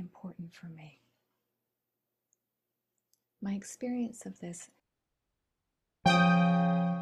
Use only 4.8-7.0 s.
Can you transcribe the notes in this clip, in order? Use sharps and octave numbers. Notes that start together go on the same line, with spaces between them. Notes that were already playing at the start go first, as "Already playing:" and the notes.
C#3 F3 G5 D#6